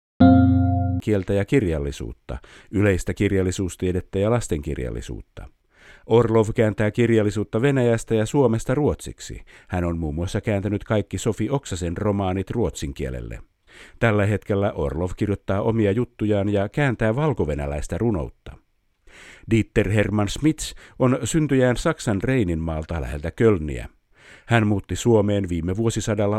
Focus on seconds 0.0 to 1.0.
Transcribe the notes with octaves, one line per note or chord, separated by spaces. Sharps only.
F#2 A#2 C4 F5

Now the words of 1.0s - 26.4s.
kieltä ja kirjallisuutta, yleistä kirjallisuustiedettä ja lastenkirjallisuutta. Orlov kääntää kirjallisuutta Venäjästä ja Suomesta ruotsiksi. Hän on muun muassa kääntänyt kaikki Sofi Oksasen romaanit ruotsin kielelle. Tällä hetkellä Orlov kirjoittaa omia juttujaan ja kääntää valkovenäläistä runoutta. Dieter Hermann Schmitz on syntyjään Saksan Reininmaalta läheltä Kölniä. Hän muutti Suomeen viime vuosisadalla